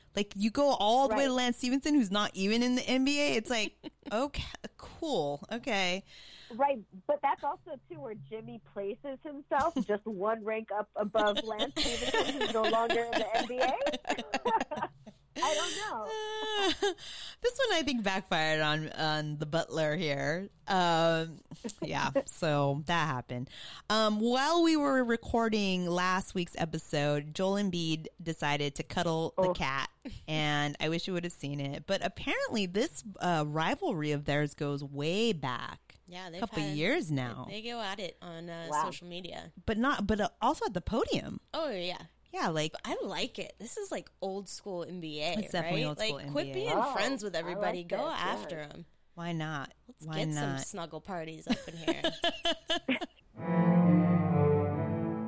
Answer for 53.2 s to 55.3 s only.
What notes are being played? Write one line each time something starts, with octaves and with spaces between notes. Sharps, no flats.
A2 E3 F3
G#2 D#3
G2 D3
A2 E3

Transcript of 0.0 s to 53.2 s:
Like you go all the way to Lance Stephenson, who's not even in the NBA. It's like okay, cool, okay. Right, but that's also too where Jimmy places himself just one rank up above Lance Stephenson, who's no longer in the NBA. I don't know. this one I think backfired on on the butler here. Um, yeah, so that happened. Um, while we were recording last week's episode, Joel Embiid decided to cuddle the cat, and I wish you would have seen it. But apparently, this uh, rivalry of theirs goes way back. Yeah, a couple had- years now, They go at it on uh, Wow. social media. but not, but uh, also at the podium. Oh yeah. Yeah, like I like it. This is like old school NBA. It's definitely right? old school like, quit being Oh, friends with everybody. like Go this, after them. why not? Let's why get some snuggle parties up in here.